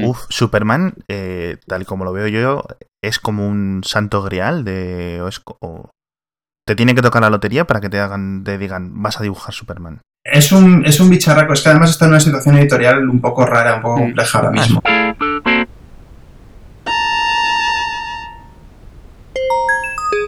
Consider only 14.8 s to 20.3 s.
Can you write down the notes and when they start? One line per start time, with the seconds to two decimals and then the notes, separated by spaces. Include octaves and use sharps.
14.85 A3 E4 G#4 A4 D5 F5
15.21 D4 A4
15.46 A#3 C4 F#4 A4 C5 D5
16.87 A5 A#5
19.36 C5
19.50 A#5
19.69 G#6
19.84 E7
19.98 D#6
20.12 G#4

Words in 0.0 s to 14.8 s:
Mm. Uf, Superman, eh, tal como lo veo yo, es como un santo grial de... O te tiene que tocar la lotería para que te hagan, te digan, vas a dibujar Superman. Es un, es un bicharraco, es que además está en una situación editorial un poco rara, un poco mm. compleja ahora mismo.